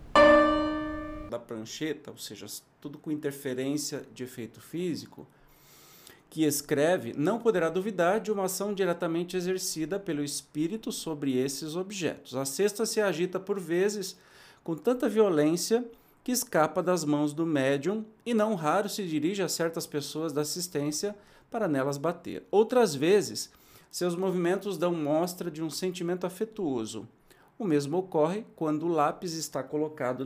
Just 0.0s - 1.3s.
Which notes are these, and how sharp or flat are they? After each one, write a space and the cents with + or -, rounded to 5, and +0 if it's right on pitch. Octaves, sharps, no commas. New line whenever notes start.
D#4 -25 D5 +0